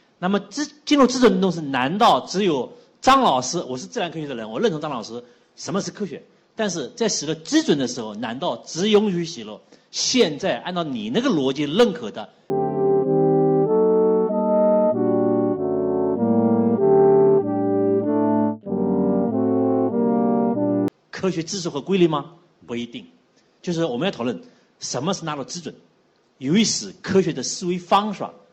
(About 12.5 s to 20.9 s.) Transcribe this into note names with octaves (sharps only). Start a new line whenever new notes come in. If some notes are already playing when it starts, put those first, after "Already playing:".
Already playing: F#2 D3 A3 C4 G4
D#3 G3 C4 G4
F#3 A#3 D#4 F#4 A4
G3 A#3 D#4 A4 D#5
A#2 G3 D4 F#4
F#2 D3 F#3 A3
A2 G3 A#3
F#2 D3 A3 C4 G4
A2 G3 D4 G4
A2 A3 D4
F#2 D3 G3 A#3
A2 A3 C4 F#4
D2 C3 G3 A#3
A#2 G3 D4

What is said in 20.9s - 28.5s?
科学知识和规律吗？不一定。就是我们要讨论什么是纳入基准，由于使科学的思维方法